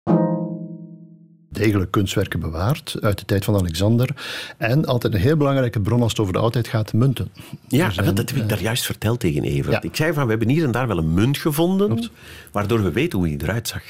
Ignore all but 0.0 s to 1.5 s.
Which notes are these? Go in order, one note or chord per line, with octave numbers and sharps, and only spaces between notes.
E3 F3 G#3 D#4